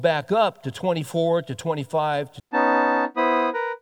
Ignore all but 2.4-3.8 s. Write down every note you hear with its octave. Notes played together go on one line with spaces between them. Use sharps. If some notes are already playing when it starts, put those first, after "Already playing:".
B3 C#4 D#4 A5
B3 E4 C5 B5 D#6
A#4 B4 A#5